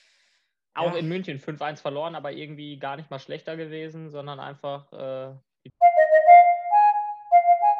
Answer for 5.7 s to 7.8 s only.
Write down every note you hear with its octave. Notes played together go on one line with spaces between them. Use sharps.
F5
D#5
D#5
F5
G#5
F5
F5
G#5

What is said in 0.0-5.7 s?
Auch Ja. in München 5-1 verloren, aber irgendwie gar nicht mal schlechter gewesen, sondern einfach äh, die